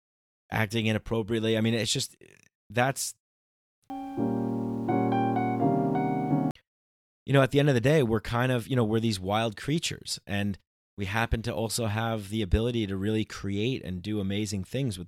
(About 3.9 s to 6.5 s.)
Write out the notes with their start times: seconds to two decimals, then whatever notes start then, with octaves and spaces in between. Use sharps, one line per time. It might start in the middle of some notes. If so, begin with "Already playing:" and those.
Already playing: C#4 G5
4.17 A#2 G3 A#3 C#4
4.88 A#2 G3 A#3 C#4 F#5
5.12 G5
5.36 F#5
5.59 C3 D#3 G3 A#3 C#4 F5
5.95 F#5
6.30 C3 D#3 G3 A#3 C#4